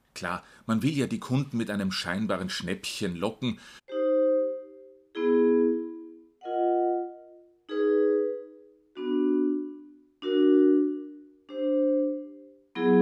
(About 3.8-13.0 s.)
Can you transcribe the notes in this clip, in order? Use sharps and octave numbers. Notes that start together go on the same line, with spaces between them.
D#4 G4 C5
B3 E4 G#4
F4 A#4 D#5 F#5
D#4 G#4 B4
B3 D4 F#4
D4 F#4 A#4
D4 G4 C5
F#3 B3 E4 G#4